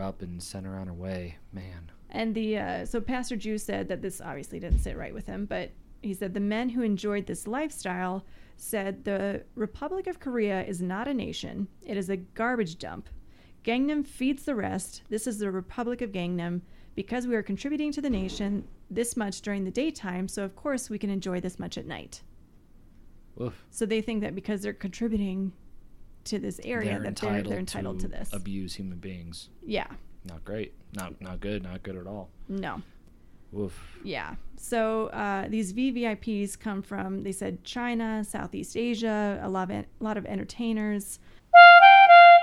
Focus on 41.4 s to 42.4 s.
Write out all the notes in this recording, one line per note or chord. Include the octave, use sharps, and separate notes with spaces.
F5
G5
F5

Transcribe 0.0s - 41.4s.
up and sent her on her way. Man. And the uh, so Pastor Jew said that this obviously didn't sit right with him, but he said the men who enjoyed this lifestyle said the Republic of Korea is not a nation; it is a garbage dump. Gangnam feeds the rest. This is the Republic of Gangnam because we are contributing to the nation this much during the daytime, so of course we can enjoy this much at night. Oof. So they think that because they're contributing to this area, that they're, they're entitled to, this. Abuse human beings. Yeah. Not great. Not not good. Not good at all. No. Oof. Yeah. So uh, these VVIPs come from, they said, China, Southeast Asia, a lot of, en- a lot of entertainers,